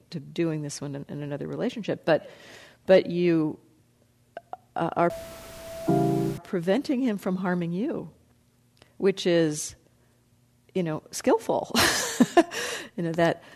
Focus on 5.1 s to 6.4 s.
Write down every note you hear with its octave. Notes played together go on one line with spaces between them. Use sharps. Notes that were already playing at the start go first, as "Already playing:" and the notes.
Already playing: E5
C#3 E3 G3 F5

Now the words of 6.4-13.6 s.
preventing him from harming you, which is you know skillful. you know that